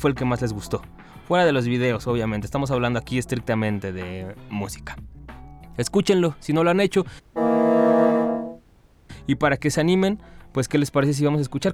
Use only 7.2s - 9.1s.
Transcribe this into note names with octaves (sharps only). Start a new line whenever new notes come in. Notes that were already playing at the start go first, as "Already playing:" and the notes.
D#3 E3 A#3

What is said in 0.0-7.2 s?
fue el que más les gustó? Fuera de los videos, obviamente. Estamos hablando aquí estrictamente de música. Escúchenlo si no lo han hecho